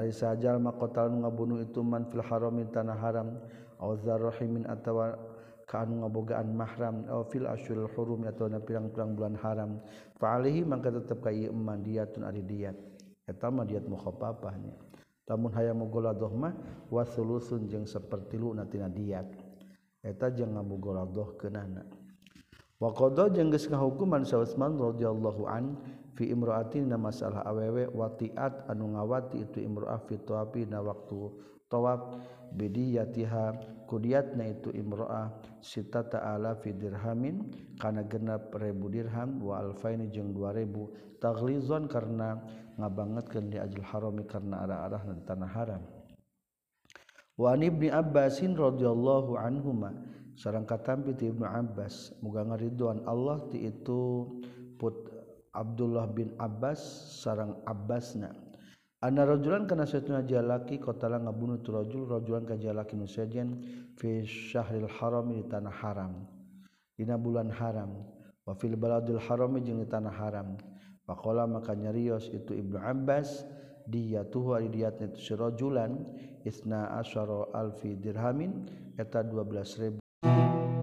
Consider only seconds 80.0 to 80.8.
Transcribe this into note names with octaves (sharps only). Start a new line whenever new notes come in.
B2 E3